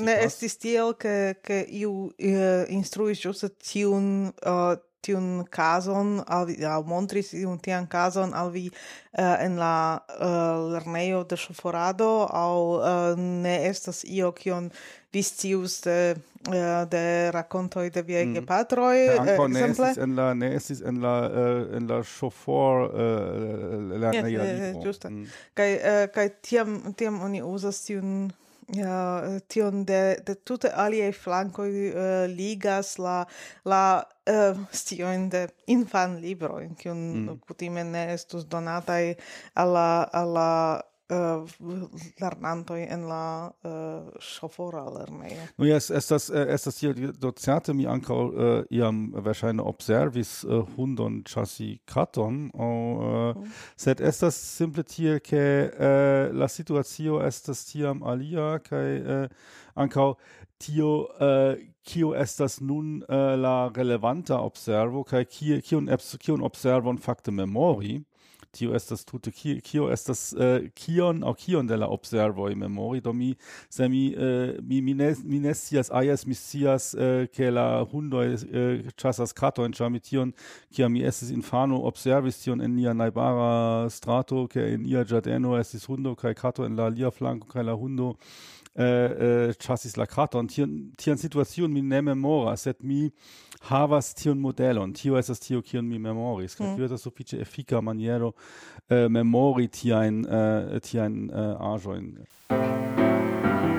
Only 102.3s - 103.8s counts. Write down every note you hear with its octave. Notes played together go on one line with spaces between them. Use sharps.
A2 C3 C4
A2 F#3 A3 C4
G2 B2 G3
E3